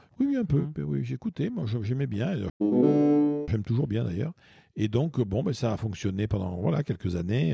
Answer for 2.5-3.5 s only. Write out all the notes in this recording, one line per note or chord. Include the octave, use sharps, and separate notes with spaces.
G#2
B2
D3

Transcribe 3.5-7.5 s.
J'aime toujours bien, d'ailleurs. Et donc, bon, ben, ça a fonctionné pendant voilà quelques années.